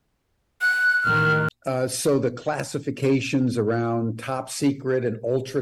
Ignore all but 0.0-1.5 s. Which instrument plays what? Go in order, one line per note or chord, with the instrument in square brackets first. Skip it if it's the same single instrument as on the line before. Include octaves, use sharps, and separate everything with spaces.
[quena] F#6
[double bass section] A1 D#3 [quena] F6